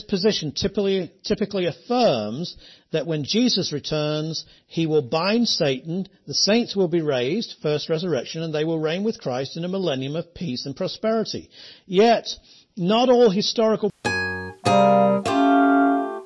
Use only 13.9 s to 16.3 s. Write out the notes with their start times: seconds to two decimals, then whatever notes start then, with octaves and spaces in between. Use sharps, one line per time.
14.05 F#2 G#5
14.65 C3 G3 G#4 A#4 F5
15.26 A3 C#4 F4 G4 F5